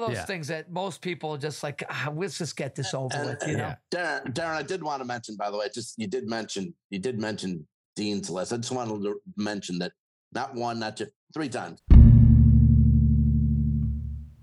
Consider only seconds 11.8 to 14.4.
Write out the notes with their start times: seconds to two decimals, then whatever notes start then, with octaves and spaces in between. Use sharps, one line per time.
11.91 D2 A#2